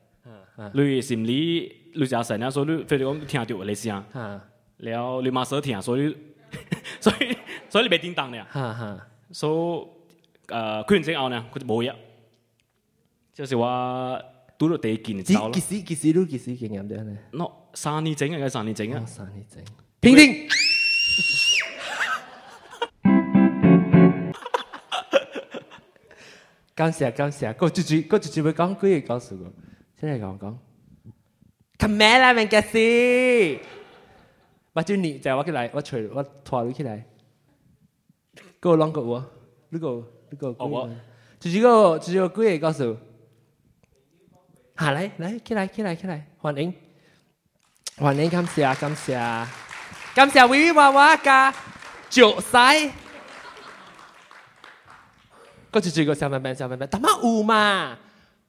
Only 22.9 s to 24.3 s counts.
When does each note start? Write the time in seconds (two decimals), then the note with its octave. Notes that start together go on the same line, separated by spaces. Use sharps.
23.05 G3 C4 E4
23.35 G3 C4 E4
23.63 D3 F3 A3 C#4 F#4
23.93 D3 F3 A3 C#4 F#4